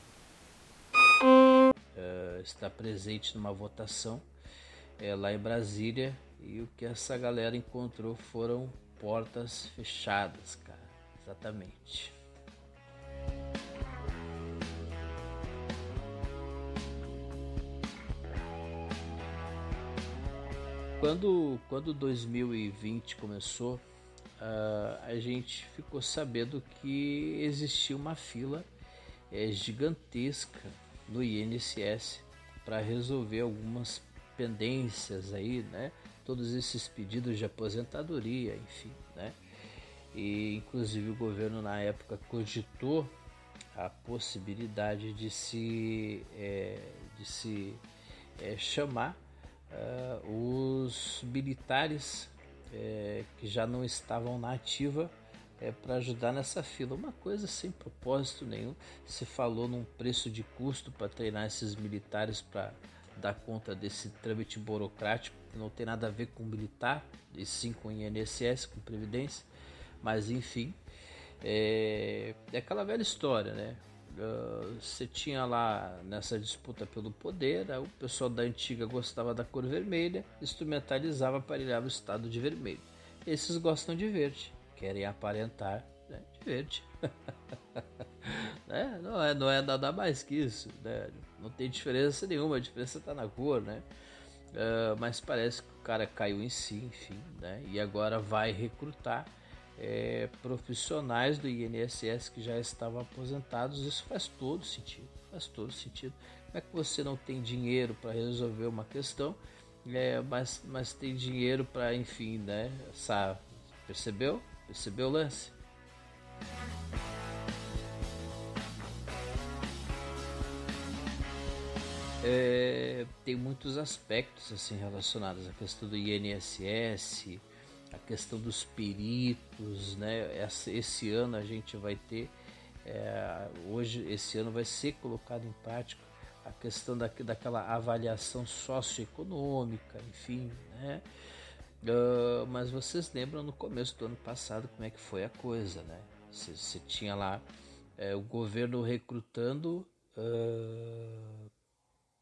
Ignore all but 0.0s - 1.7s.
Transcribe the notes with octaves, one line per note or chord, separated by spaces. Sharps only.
D#6
C4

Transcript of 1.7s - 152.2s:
é, estar presente numa votação é, lá em Brasília e o que essa galera encontrou foram portas fechadas, cara. Exatamente. Quando, quando 2020 começou, uh, a gente ficou sabendo que existia uma fila é, gigantesca no INSS para resolver algumas pendências aí, né? Todos esses pedidos de aposentadoria, enfim, né? E inclusive o governo na época cogitou a possibilidade de se, é, de se é, chamar uh, os militares é, que já não estavam na ativa é, para ajudar nessa fila. Uma coisa sem propósito nenhum. Se falou num preço de custo para treinar esses militares para dar conta desse trâmite burocrático que não tem nada a ver com militar, e sim com INSS, com Previdência. Mas enfim, é, é aquela velha história, né? Uh, você tinha lá nessa disputa pelo poder, o pessoal da antiga gostava da cor vermelha, instrumentalizava, aparelhava o estado de vermelho. Esses gostam de verde, querem aparentar né, de verde. né? não, é, não é nada mais que isso, né? não tem diferença nenhuma, a diferença está na cor, né? Uh, mas parece que o cara caiu em si, enfim, né? e agora vai recrutar é, profissionais do INSS que já estavam aposentados, isso faz todo sentido, faz todo sentido. Como é que você não tem dinheiro para resolver uma questão, é, mas, mas tem dinheiro para, enfim, né? Sabe? Percebeu? Percebeu o lance? é, tem muitos aspectos assim relacionados à questão do INSS, a questão dos peritos, né? Esse, ano a gente vai ter, é, hoje esse ano vai ser colocado em prática a questão da, daquela avaliação socioeconômica, enfim, né? Uh, mas vocês lembram no começo do ano passado como é que foi a coisa, né? Você tinha lá é, o governo recrutando uh,